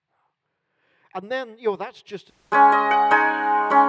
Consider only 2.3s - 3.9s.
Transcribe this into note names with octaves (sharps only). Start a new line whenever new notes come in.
G#3 C#4 G#5
D#5
F#5
G#3 D#4 G#5
G#3 C#4